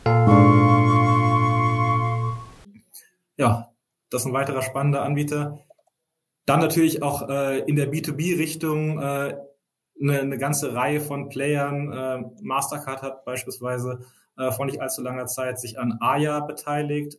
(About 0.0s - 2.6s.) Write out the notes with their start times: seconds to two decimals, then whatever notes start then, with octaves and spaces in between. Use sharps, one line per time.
0.06 A#2 A4 F5
0.27 G#2 D4 F4 C6 C#6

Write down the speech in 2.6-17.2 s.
Ja, das ist ein weiterer spannender Anbieter. Dann natürlich auch äh, in der B2B-Richtung äh, eine, eine ganze Reihe von Playern. Äh, Mastercard hat beispielsweise äh, vor nicht allzu langer Zeit sich an Aya beteiligt.